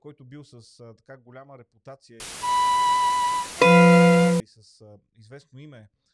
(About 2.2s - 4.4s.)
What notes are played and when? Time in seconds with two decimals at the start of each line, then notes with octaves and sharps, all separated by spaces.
2.45 B5
3.61 F3 B4 F5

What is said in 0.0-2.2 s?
който бил с а, така голяма репутация